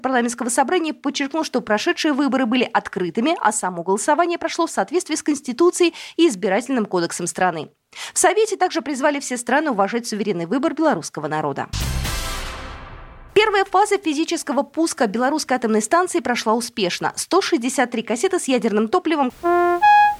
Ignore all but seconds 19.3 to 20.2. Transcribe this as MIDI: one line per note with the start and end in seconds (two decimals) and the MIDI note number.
19.44 19.75 65
19.82 20.11 80